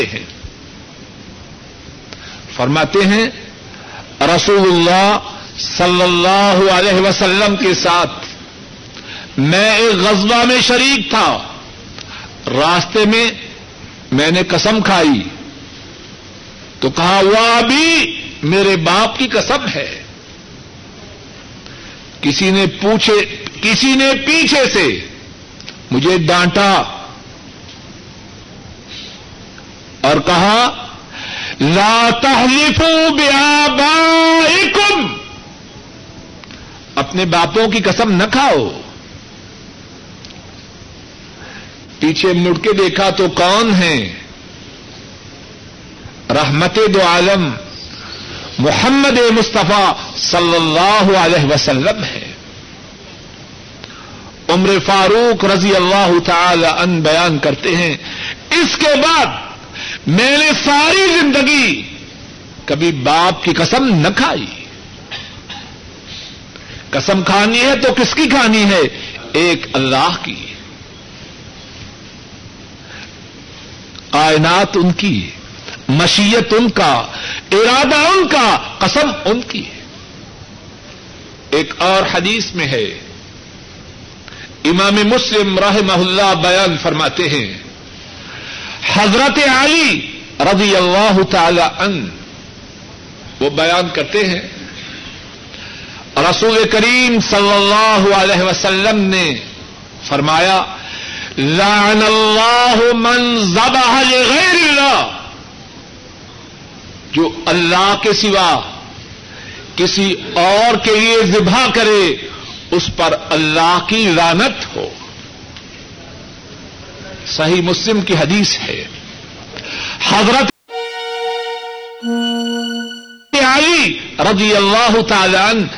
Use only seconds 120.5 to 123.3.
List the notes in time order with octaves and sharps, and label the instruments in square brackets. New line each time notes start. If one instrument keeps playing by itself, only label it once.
[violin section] A#4 F#5
[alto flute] A#3 [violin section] F#6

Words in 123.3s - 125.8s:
علی رضی اللہ تعالی